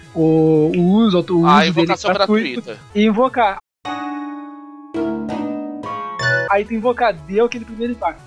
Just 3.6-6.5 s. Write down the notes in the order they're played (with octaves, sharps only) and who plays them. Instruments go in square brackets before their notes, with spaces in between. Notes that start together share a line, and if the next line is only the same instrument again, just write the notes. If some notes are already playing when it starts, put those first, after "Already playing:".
[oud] D4 [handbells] D#4 G#5 C#6 [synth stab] F#5 D#6 A#6
[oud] D2 A#4 [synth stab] E4
[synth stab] A#2 D#4 [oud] B3 D4 [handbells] D#5
[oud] F3 G#3 [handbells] B5 C#6
[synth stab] B2 C#5 [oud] E3 [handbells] B4 A#5 [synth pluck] F#6 A6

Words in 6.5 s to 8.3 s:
Aí tu invocar, deu aquele primeiro impacto.